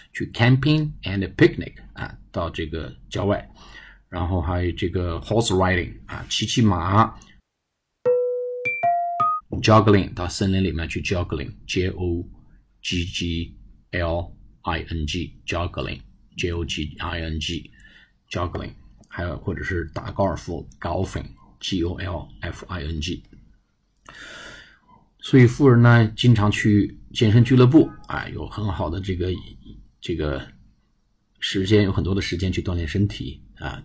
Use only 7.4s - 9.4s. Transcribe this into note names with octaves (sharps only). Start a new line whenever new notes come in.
B4
D7
F5
D#6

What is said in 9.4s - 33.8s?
，juggling 到森林里面去 juggling，j o g g l i n g，juggling，j o g i n g，juggling，还有或者是打高尔夫，golfing，g o l f i n g。所以富人呢，经常去健身俱乐部啊，有很好的这个这个时间，有很多的时间去锻炼身体啊。